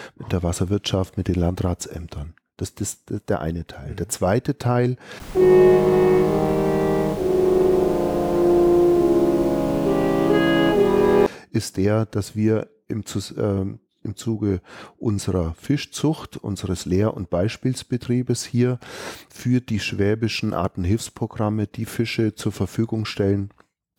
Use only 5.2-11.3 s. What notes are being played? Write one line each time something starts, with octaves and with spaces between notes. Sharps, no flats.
G#2 D#3 G3 F#4
F#4
G4
D#2 D3 F3 G#3 F#4
F4
E2 C#3 E3 G#3
G4
G#4
E2 B2 G3 G#4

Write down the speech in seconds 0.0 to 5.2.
mit der Wasserwirtschaft, mit den Landratsämtern. Das ist der eine Teil. Der zweite Teil